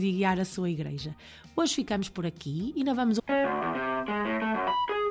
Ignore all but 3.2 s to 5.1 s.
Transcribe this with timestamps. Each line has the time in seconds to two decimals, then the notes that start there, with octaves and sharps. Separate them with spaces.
3.29 C#4
3.44 D2
3.62 E2
3.75 C3
4.08 G#3
4.25 A2
4.42 A3
4.54 F#2
4.68 B5
4.89 G#4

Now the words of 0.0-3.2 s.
e guiar a sua igreja. Hoje ficamos por aqui e ainda vamos